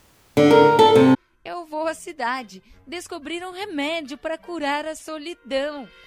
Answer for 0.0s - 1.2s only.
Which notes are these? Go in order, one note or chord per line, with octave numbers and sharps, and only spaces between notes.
D3
A#4
A4
C3